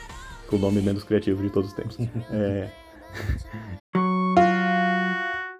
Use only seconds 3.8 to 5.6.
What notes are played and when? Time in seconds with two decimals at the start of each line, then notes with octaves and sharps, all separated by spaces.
3.95 F#3 C#6
4.37 F4 F#4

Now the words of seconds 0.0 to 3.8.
Com o nome menos criativo de todos os tempos. É,